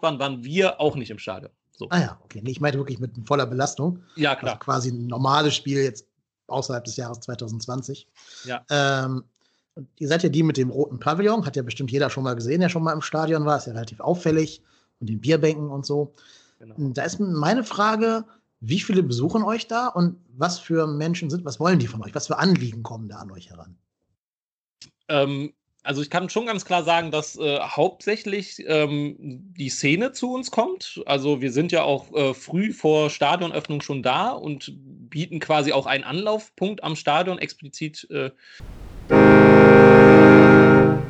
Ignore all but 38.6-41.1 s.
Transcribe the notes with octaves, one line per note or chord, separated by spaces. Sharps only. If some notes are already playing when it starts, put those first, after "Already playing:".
G#2 C3 D#3 A#4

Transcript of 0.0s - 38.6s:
waren, waren wir auch nicht im Stadion. So. Ah ja, okay. Nee, ich meinte wirklich mit voller Belastung. Ja, klar. Also quasi ein normales Spiel jetzt außerhalb des Jahres 2020. Ja. Ähm, ihr seid ja die mit dem roten Pavillon, hat ja bestimmt jeder schon mal gesehen, der schon mal im Stadion war, ist ja relativ auffällig und den Bierbänken und so. Genau. Da ist meine Frage, wie viele besuchen euch da und was für Menschen sind, was wollen die von euch? Was für Anliegen kommen da an euch heran? Ähm, also ich kann schon ganz klar sagen, dass äh, hauptsächlich ähm, die Szene zu uns kommt. Also wir sind ja auch äh, früh vor Stadionöffnung schon da und bieten quasi auch einen Anlaufpunkt am Stadion explizit äh,